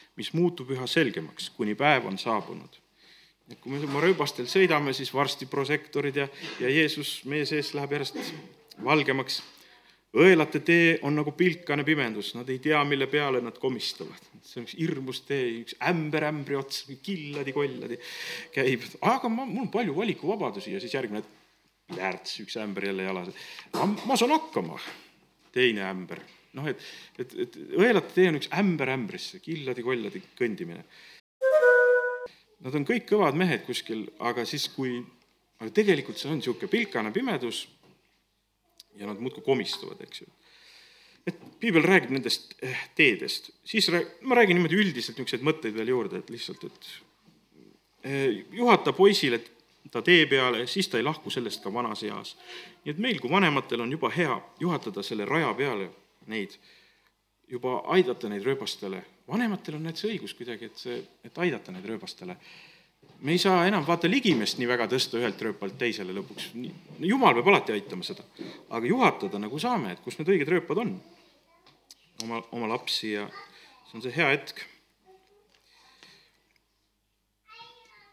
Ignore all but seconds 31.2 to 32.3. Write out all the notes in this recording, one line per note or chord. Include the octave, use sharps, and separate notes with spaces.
C5
D#5
B4